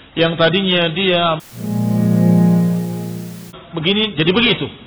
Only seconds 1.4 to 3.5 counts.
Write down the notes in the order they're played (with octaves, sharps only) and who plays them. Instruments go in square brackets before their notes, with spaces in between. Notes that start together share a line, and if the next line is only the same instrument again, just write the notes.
[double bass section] A#2 F3 G#3